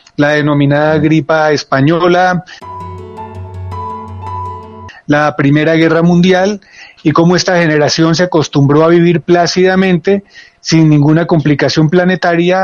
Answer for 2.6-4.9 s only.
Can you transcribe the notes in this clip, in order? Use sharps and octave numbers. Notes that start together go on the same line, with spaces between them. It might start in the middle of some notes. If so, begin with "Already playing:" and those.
F#2 B5
F#3
A3
F#2 A5
F#2
F#3
A3 B5
F#2
F#2
A5
F#3 B5
A3
F#2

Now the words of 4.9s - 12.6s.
la Primera Guerra Mundial, y cómo esta generación se acostumbró a vivir plácidamente sin ninguna complicación planetaria.